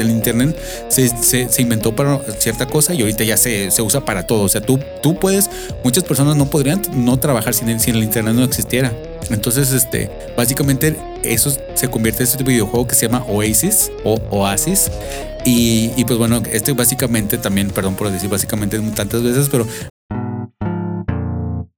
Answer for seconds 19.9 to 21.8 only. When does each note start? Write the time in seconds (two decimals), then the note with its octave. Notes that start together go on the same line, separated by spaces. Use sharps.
20.11 G#2 B2
20.61 G#2 F3
21.08 F2 A#2 D3